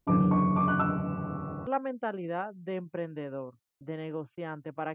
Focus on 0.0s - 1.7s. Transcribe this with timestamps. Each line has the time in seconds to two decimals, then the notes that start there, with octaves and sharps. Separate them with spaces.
0.07 F#1 E2 D3 D6
0.31 C#6
0.56 D6
0.68 F#6
0.79 E6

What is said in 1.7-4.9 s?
la mentalidad de emprendedor, de negociante, para